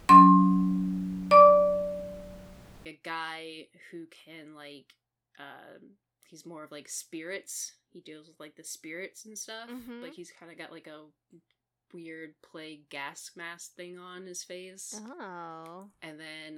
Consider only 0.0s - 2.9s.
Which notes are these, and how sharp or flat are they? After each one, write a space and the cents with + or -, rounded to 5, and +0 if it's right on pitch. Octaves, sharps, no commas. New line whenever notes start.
F#3 +0 C#4 +40 C6 +25
D5 -5 D6 -20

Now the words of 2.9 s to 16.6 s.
a guy who can like um he's more of like spirits. He deals with like the spirits and stuff. Mm-hmm. Like he's kind of got like a weird plague gas mask thing on his face. Oh. And then